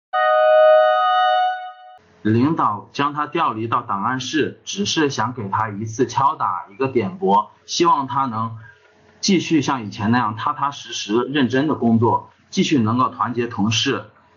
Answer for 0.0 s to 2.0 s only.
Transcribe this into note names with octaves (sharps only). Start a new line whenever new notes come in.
D#5 F#5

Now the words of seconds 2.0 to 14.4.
领导将他调离到档案室，只是想给他一次敲打，一个点拨，希望他能。继续像以前那样踏踏实实、认真的工作，继续能够团结同事，